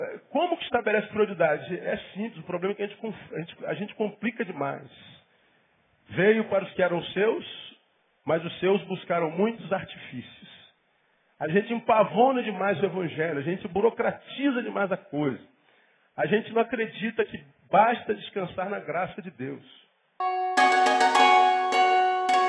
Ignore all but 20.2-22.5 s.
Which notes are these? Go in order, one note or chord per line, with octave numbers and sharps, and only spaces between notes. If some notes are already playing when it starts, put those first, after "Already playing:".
Already playing: F#4 C#5
F#4 C#5 D#5 G#5
F#5
D#5 G#5
F#5 A#5
F#4 C#5 G#5 C#6
F#4 C#5
F#4 C#5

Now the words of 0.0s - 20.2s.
Como que estabelece prioridade? É simples, o problema é que a gente, a gente, a gente complica demais. Veio para os que eram seus, mas os seus buscaram muitos artifícios. A gente empavona demais o evangelho, a gente burocratiza demais a coisa. A gente não acredita que basta descansar na graça de Deus.